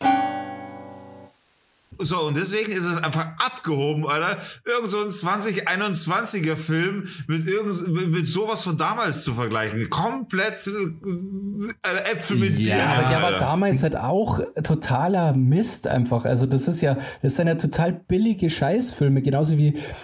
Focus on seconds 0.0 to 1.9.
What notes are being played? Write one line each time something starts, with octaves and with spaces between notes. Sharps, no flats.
G2 B2 C#4 D4 G5